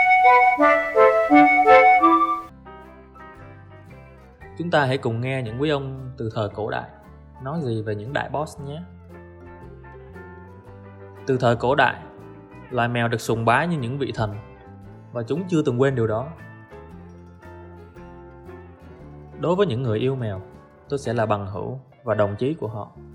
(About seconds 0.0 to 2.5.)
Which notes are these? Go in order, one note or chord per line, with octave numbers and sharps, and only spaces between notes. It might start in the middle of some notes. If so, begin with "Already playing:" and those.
Already playing: F#5
B4
D4 E5
A4 C5 E5
D4 F#5
A4 C5 F#5
E4 D6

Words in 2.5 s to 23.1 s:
Chúng ta hãy cùng nghe những quý ông từ thời cổ đại nói gì về những đại boss nhé. Từ thời cổ đại, loài mèo được sùng bái như những vị thần và chúng chưa từng quên điều đó. Đối với những người yêu mèo, tôi sẽ là bằng hữu và đồng chí của họ